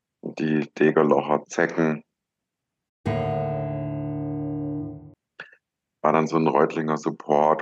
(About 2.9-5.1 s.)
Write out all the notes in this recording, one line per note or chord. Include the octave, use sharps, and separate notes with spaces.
D#2 A2 D3